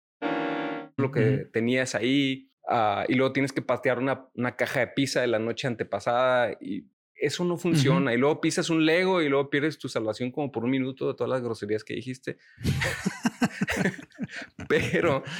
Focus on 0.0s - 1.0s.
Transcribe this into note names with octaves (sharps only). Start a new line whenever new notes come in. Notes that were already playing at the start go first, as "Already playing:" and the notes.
D#3 E3 F#3 A#3 C#4 D4